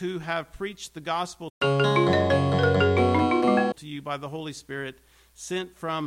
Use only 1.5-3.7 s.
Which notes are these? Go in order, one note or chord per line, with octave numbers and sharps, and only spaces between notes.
C#3 G#4
G#3 G#4
F4
F#2
D#5
C#3 C#5
F#2
B4
A#4
F#2
G#4
B2 F#4
B2 D#4
F4
B2
G#3
B3